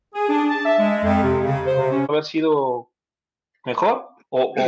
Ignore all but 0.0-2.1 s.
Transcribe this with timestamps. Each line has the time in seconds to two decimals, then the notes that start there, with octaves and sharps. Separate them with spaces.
0.14 G#4
0.29 D4
0.49 A5
0.66 E5
0.79 G#3
1.04 F2
1.23 C3
1.43 C#3
1.66 C5
1.78 C3
1.91 C#4